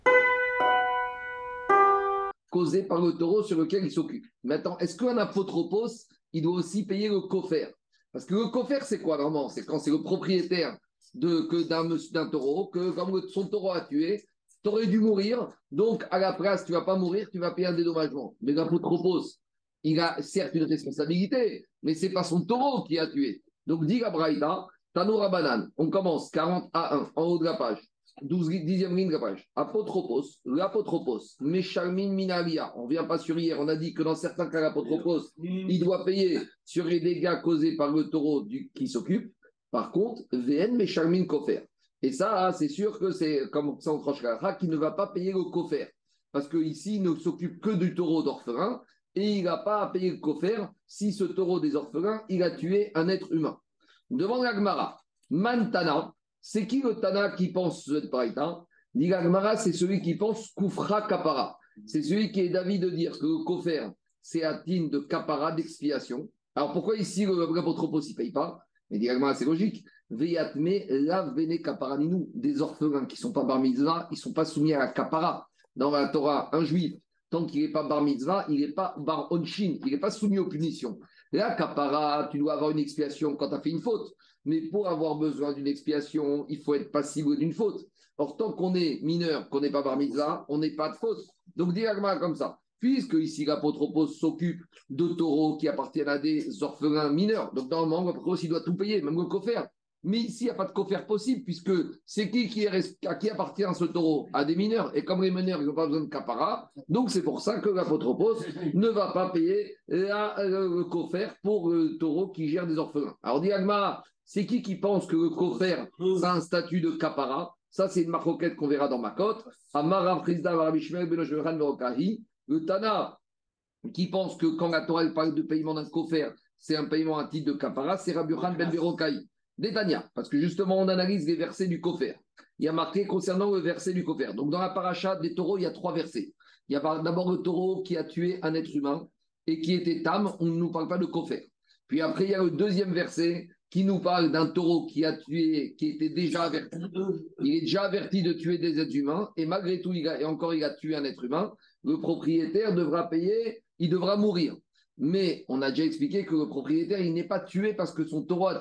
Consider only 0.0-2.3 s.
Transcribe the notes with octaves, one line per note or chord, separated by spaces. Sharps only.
B4
F#5
G4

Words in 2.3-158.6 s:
causés par le taureau sur lequel il s'occupe. Maintenant, est-ce qu'un apotropos, il doit aussi payer le kofer Parce que le kofer, c'est quoi vraiment C'est quand c'est le propriétaire d'un, taureau, que comme son taureau a tué, tu aurais dû mourir, donc à la place, tu vas pas mourir, tu vas payer un dédommagement. Mais l'apotropos, il a certes une responsabilité, mais c'est pas son taureau qui a tué. Donc, dit la Braïta, Tanoura Banane, on commence 40 à 1, en haut de la page, 12, 10e ligne de la page. Apotropos, l'apotropos, Meshalmin Minalia, on vient pas sur hier, on a dit que dans certains cas, l'apotropos, il doit payer sur les dégâts causés par le taureau du, qui s'occupe. Par contre, VN Meshalmin Kofer. Et ça, c'est sûr que c'est comme ça on tranche qui ne va pas payer le Kofer. Parce qu'ici, il ne s'occupe que du taureau d'orphelin et il n'a pas à payer le Kofer si ce taureau des orphelins, il a tué un être humain. Devant la Gemara, Mantana, c'est qui le Tana qui pense cette paraïta Dit la Gemara, c'est celui qui pense Koufra Kapara. C'est celui qui est d'avis de dire que le Kofer, c'est un de Kapara, d'expiation. Alors pourquoi ici le l'apotropos ne paye pas? Mais la Gemara, c'est logique. Veyatme lav bene kaparaninu. Des orphelins qui ne sont pas bar mitzvah, ils ne sont pas soumis à la Kapara. Dans la Torah, un juif, tant qu'il n'est pas bar mitzvah, il n'est pas bar onshin, il n'est pas soumis aux punitions. Là, kapara, tu dois avoir une expiation quand tu as fait une faute. Mais pour avoir besoin d'une expiation, il faut être passible d'une faute. Or, tant qu'on est mineur, qu'on n'est pas bar mitzvah, on n'est pas de faute. Donc, Agma comme ça. Puisque ici, l'apotropos s'occupe de taureaux qui appartiennent à des orphelins mineurs. Donc, normalement, l'apotropos, il doit tout payer, même le coffre. Mais ici, il n'y a pas de coffre possible, puisque c'est qui qui, est, à qui appartient ce taureau? À des mineurs. Et comme les mineurs, ils n'ont pas besoin de capara, donc c'est pour ça que l'apotropos ne va pas payer la, le coffre pour le taureau qui gère des orphelins. Alors, dit Agmara, c'est qui qui pense que le coffre, ça a un statut de capara? Ça, c'est une maroquette qu'on verra dans ma cote. Amara Frisda Varabishmel Benoshveran Verokahi. Le Tana, qui pense que quand la Torah parle de paiement d'un coffre, c'est un paiement à titre de capara, c'est Rabbi Yochanan Ben Verokahi. Détania, parce que justement, on analyse les versets du Kofer. Il y a marqué concernant le verset du Kofer. Donc, dans la paracha des taureaux, il y a trois versets. Il y a d'abord le taureau qui a tué un être humain et qui était tam, on ne nous parle pas de Kofer. Puis après, il y a le deuxième verset qui nous parle d'un taureau qui a tué, qui était déjà averti. Il est déjà averti de tuer des êtres humains et malgré tout, il a, et encore, il a tué un être humain. Le propriétaire devra payer, il devra mourir. Mais on a déjà expliqué que le propriétaire, il n'est pas tué parce que son taureau a